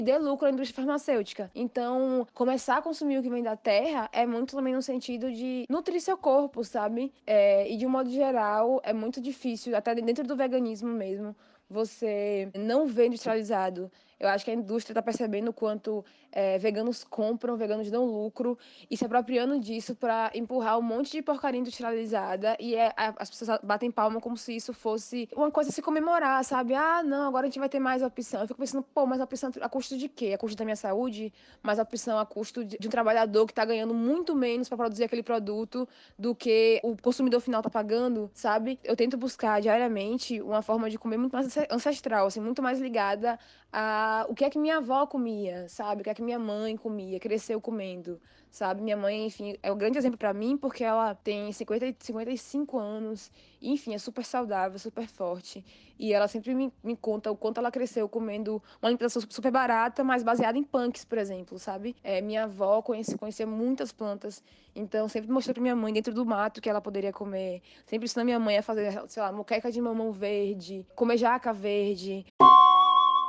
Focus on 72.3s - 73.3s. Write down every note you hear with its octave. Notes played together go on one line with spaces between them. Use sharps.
F#5 C6 C#6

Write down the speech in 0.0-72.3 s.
dê lucro à indústria farmacêutica. Então, começar a consumir o que vem da terra é muito também no sentido de nutrir seu corpo, sabe? É, e de um modo geral, é muito difícil, até dentro do veganismo mesmo, você não vê industrializado Eu acho que a indústria está percebendo quanto é, veganos compram, veganos dão lucro e se apropriando disso para empurrar um monte de porcaria industrializada e é, as pessoas batem palma como se isso fosse uma coisa a se comemorar, sabe? Ah, não, agora a gente vai ter mais opção. Eu fico pensando, pô, mas a opção a custo de quê? A custo da minha saúde? Mas a opção a custo de, de um trabalhador que está ganhando muito menos para produzir aquele produto do que o consumidor final está pagando, sabe? Eu tento buscar diariamente uma forma de comer muito mais ancestral, assim, muito mais ligada a o que é que minha avó comia, sabe? O que é que minha mãe comia, cresceu comendo, sabe? Minha mãe, enfim, é um grande exemplo para mim porque ela tem 50, 55 anos, e, enfim, é super saudável, super forte. E ela sempre me, me conta o quanto ela cresceu comendo uma alimentação super barata, mas baseada em punks, por exemplo, sabe? É, minha avó conhecia, conhecia muitas plantas, então sempre mostrou pra minha mãe dentro do mato que ela poderia comer. Sempre ensinou minha mãe a fazer, sei lá, moqueca de mamão verde, comer jaca verde.